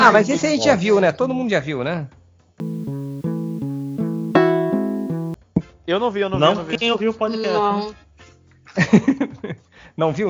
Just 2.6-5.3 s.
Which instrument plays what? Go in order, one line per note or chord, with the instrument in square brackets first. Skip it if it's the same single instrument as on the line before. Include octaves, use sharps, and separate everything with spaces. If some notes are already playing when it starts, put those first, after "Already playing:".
Already playing: [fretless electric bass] E3 A3
C#3
E3 A3
C#3
E3 A3
[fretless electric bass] E3 [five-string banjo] E4 F#4
[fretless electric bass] G#3 C4
E3